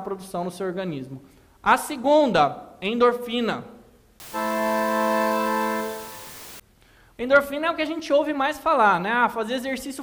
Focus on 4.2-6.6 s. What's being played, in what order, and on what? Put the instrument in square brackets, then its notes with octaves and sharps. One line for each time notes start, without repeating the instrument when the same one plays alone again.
[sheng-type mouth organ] A3 E4 A4 C5 A5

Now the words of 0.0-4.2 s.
a produção no seu organismo. A segunda, endorfina.